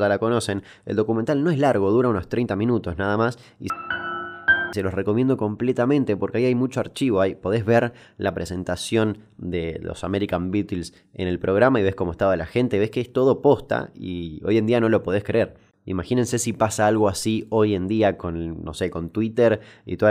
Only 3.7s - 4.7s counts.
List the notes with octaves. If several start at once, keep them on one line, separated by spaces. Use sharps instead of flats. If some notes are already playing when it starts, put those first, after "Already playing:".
Already playing: E6
F#6
G6